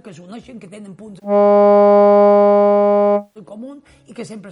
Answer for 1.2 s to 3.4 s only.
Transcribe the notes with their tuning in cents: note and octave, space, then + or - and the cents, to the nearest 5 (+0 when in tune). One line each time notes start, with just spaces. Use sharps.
G#3 -30